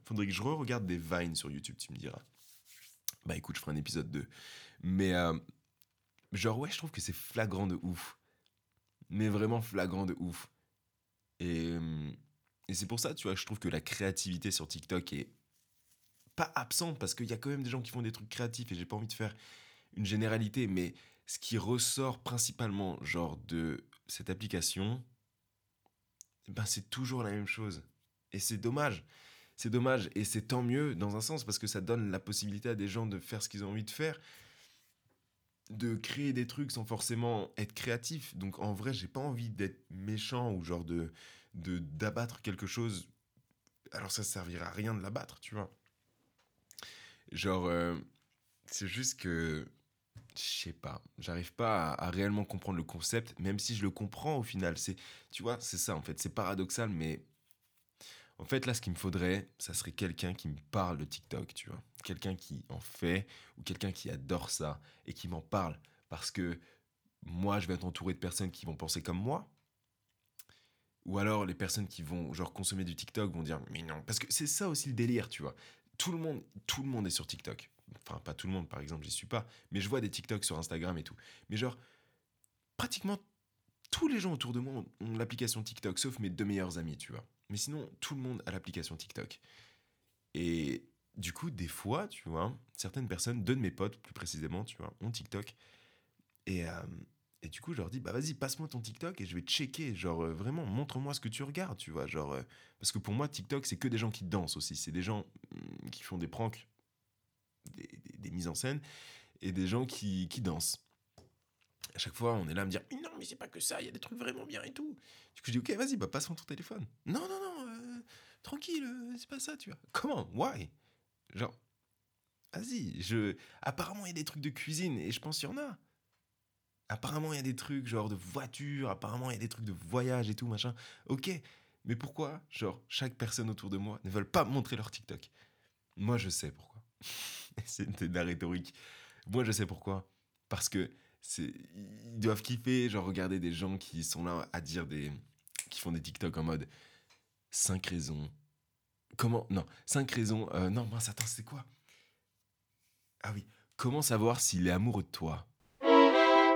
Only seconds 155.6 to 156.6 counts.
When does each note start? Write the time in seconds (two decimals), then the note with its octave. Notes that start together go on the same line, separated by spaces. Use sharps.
155.83 C#4 E4 A#4 E5
156.12 E4 G4 C5 E5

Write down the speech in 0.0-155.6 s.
Faudrait que je re-regarde des vines sur YouTube, tu me diras. Bah écoute, je ferai un épisode 2. Mais euh, genre ouais, je trouve que c'est flagrant de ouf. Mais vraiment flagrant de ouf. Et, euh, et c'est pour ça, tu vois, je trouve que la créativité sur TikTok est pas absente parce qu'il y a quand même des gens qui font des trucs créatifs et j'ai pas envie de faire une généralité, mais ce qui ressort principalement, genre, de cette application, ben c'est toujours la même chose. Et c'est dommage. C'est dommage. Et c'est tant mieux dans un sens parce que ça donne la possibilité à des gens de faire ce qu'ils ont envie de faire. De créer des trucs sans forcément être créatif. Donc en vrai, j'ai pas envie d'être méchant ou genre de d'abattre quelque chose. Alors ça servira à rien de l'abattre, tu vois. Genre, euh, c'est juste que je sais pas, j'arrive pas à, à, réellement comprendre le concept, même si je le comprends au final. C'est, tu vois, c'est ça en fait, c'est paradoxal, mais en fait, là, ce qu'il me faudrait, ça serait quelqu'un qui me parle de TikTok, tu vois. Quelqu'un qui en fait, ou quelqu'un qui adore ça, et qui m'en parle. Parce que moi, je vais être entouré de personnes qui vont penser comme moi. Ou alors, les personnes qui vont, genre, consommer du TikTok vont dire, mais non. Parce que c'est ça aussi le délire, tu vois. Tout le monde, tout le monde est sur TikTok. Enfin, pas tout le monde, par exemple, j'y suis pas. Mais je vois des TikTok sur Instagram et tout. Mais genre, pratiquement tous les gens autour de moi ont l'application TikTok, sauf mes deux meilleurs amis, tu vois. Mais sinon, tout le monde a l'application TikTok. Et du coup, des fois, tu vois, certaines personnes, deux de mes potes plus précisément, tu vois, ont TikTok. Et, euh, et du coup, je leur dis, bah vas-y, passe-moi ton TikTok et je vais checker. Genre, euh, vraiment, montre-moi ce que tu regardes, tu vois. Genre, euh, parce que pour moi, TikTok, c'est que des gens qui dansent aussi. C'est des gens mm, qui font des pranks, des, des, des, mises en scène, et des gens qui, qui dansent à chaque fois, on est là à me dire mais non, mais c'est pas que ça, il y a des trucs vraiment bien et tout. Du coup, je dis ok, vas-y, bah passe-moi ton téléphone. Non, non, non, euh, tranquille, euh, c'est pas ça, tu vois. Comment? Why? Genre, vas-y, je. Apparemment, il y a des trucs de cuisine et je pense qu'il y en a. Apparemment, il y a des trucs genre de voiture, apparemment, il y a des trucs de voyage et tout, machin. Ok, mais pourquoi, genre, chaque personne autour de moi ne veulent pas montrer leur TikTok? Moi, je sais pourquoi. c'est de la rhétorique. Moi, je sais pourquoi. Parce que ils doivent kiffer, genre regarder des gens qui sont là à dire des. qui font des TikTok en mode 5 raisons. Comment Non, 5 raisons. Euh, non, mince, attends, c'est quoi? Ah oui. Comment savoir s'il est amoureux de toi?